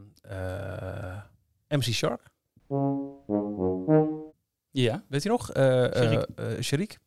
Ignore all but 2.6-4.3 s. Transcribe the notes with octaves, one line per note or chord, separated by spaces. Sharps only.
C#3
G#2
F#2
D#3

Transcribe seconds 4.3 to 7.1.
Ja. Weet je nog? Eh, Sharik.